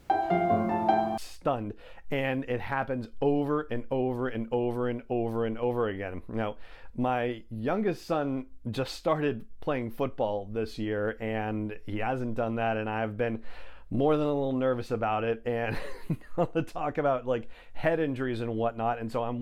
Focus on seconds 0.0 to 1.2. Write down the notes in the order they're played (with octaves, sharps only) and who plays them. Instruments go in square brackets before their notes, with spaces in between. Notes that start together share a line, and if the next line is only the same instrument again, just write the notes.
[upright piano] E4 [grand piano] G5
[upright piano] F3 [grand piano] F5
[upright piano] A2 [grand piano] F5
[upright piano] E4 [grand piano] A5
[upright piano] E4 [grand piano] G5